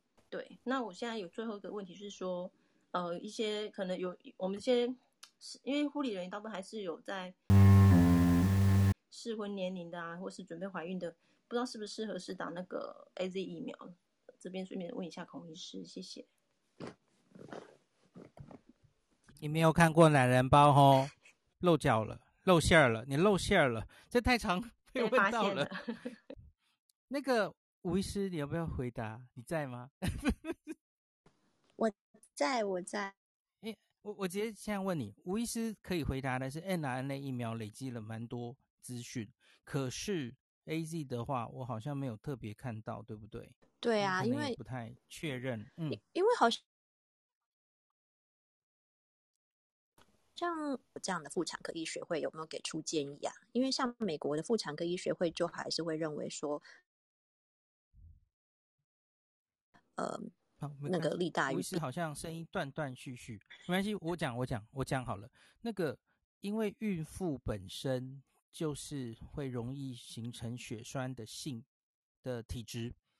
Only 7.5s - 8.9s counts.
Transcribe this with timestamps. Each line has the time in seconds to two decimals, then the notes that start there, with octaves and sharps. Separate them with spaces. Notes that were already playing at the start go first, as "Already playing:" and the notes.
Already playing: G2
7.91 F2
8.42 G2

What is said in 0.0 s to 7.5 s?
对，那我现在有最后一个问题是说，呃，一些可能有我们一些，因为护理人员大部分还是有在